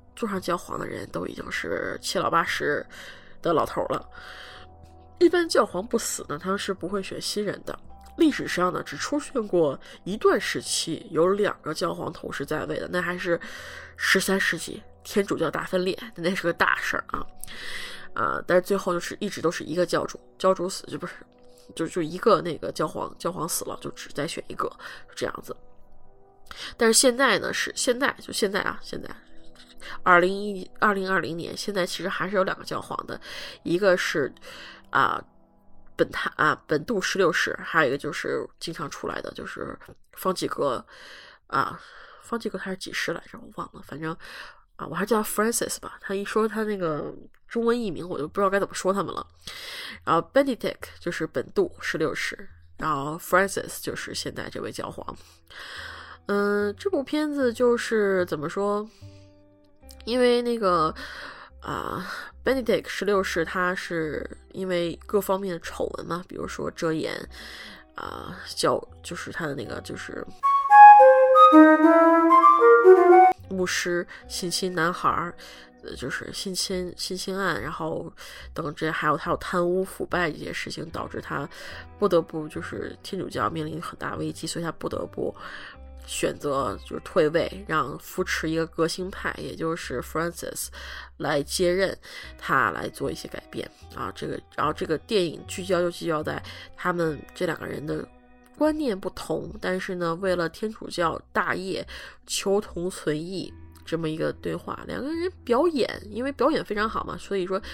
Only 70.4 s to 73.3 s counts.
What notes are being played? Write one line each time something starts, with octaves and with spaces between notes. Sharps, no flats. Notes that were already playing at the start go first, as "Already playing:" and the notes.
C#6
G#5
C5
D#6
D#4
E4
C6
D6
A#4
F#4
F4
F#5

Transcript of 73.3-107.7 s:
牧师性侵男孩儿，就是性侵性侵案，然后等这还有他有贪污腐败这些事情，导致他不得不就是天主教面临很大危机，所以他不得不。选择就是退位，让扶持一个革新派，也就是 Francis 来接任，他来做一些改变啊。这个，然后这个电影聚焦就聚焦在他们这两个人的观念不同，但是呢，为了天主教大业，求同存异。这么一个对话，两个人表演，因为表演非常好嘛，所以说